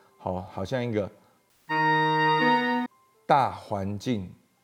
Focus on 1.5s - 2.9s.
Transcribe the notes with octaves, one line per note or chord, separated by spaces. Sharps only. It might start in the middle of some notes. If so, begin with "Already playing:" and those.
D#3 A#5
B3